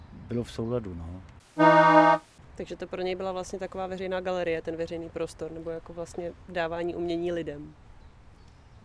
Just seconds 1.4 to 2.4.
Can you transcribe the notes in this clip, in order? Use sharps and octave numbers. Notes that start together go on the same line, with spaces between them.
E3 D#4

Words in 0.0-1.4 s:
bylo v souladu. No.